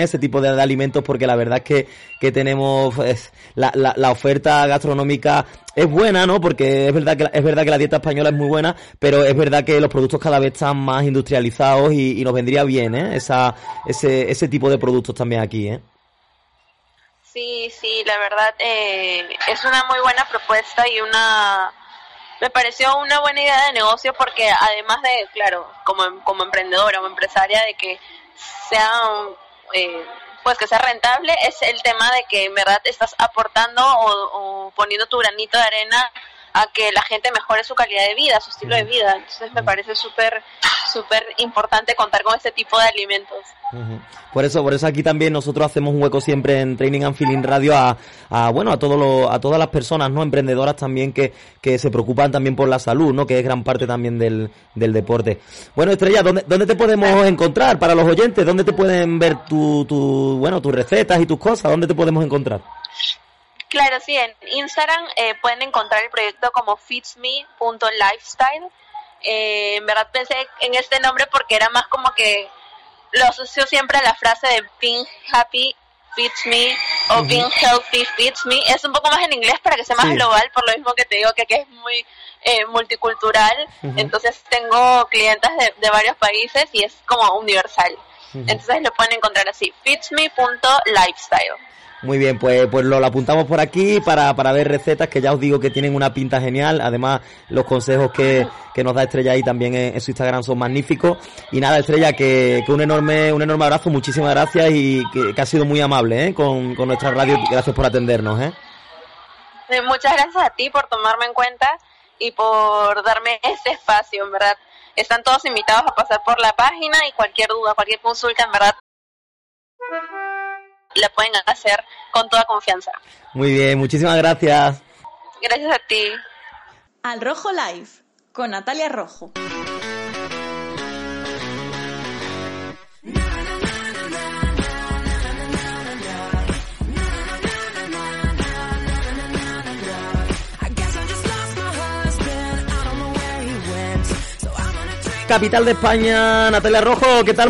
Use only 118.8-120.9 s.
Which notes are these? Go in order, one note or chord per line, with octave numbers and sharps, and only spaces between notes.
B4
E4
E4
G4